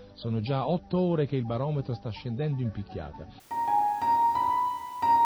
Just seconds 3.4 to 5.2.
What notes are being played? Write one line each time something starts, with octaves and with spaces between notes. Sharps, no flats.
A#5
G#5
A#5
B5
A#5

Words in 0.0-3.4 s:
Sono già otto ore che il barometro sta scendendo in picchiata.